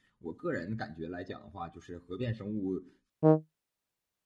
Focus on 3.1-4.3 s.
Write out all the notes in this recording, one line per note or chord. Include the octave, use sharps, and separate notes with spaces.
D#3